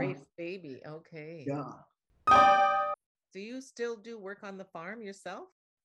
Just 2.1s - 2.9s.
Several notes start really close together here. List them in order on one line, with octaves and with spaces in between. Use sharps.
D#6 G5 D5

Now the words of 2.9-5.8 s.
Do you still do work on the farm yourself?